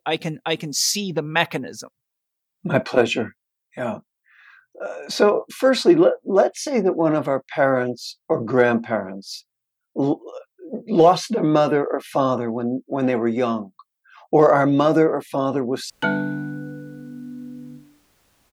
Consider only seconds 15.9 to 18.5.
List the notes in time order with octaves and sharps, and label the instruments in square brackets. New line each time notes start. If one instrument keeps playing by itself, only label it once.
[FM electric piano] D3 B3 [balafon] G3 A5 [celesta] D4 F#6